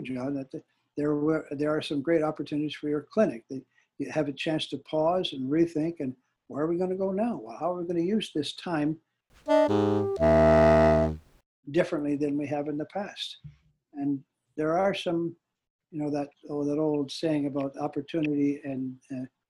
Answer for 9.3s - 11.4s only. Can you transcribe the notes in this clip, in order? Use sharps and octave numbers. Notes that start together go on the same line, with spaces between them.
D4 D#5
G#2 G4
D#2 E5